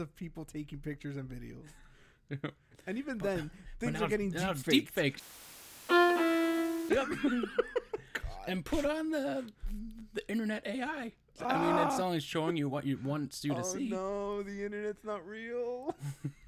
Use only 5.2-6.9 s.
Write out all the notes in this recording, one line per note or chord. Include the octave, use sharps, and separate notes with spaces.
F4
E4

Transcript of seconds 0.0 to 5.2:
of people taking pictures and videos. And even then, things now are getting deep it's deep faked.